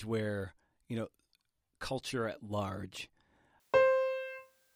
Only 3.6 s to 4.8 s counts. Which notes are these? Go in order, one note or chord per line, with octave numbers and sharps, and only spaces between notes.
C5